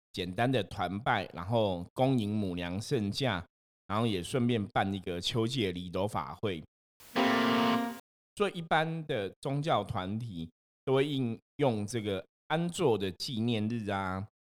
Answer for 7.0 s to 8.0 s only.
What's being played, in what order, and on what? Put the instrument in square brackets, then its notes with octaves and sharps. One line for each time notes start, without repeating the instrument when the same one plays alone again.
[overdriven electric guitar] A#2 A3 [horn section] A#3 [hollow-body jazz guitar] C4 G4 B4